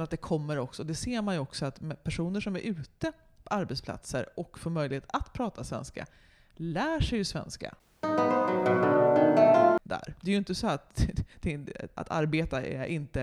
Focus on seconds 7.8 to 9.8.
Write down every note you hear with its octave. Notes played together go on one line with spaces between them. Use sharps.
D#4
B3
C5
F#3
B2
D3
D#3
A3
F4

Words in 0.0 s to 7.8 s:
att det kommer också, det ser man ju också att personer som är ute på arbetsplatser och får möjlighet att prata svenska lär sig ju svenska